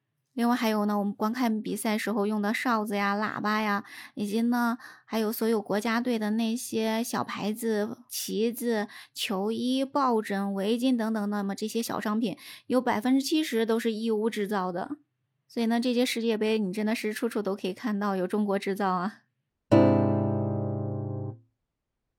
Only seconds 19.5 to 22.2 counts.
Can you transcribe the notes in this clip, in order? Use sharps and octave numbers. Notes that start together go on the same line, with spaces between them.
G#2 C3 D4 E4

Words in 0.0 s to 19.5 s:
另外还有呢，我们观看比赛时候用的哨子呀、喇叭呀，以及呢，还有所有国家队的那些小牌子、旗子、球衣、抱枕、围巾等等，那么这些小商品有百分之七十都是义乌制造的。所以呢，这届世界杯你真的是处处都可以看到有中国制造啊！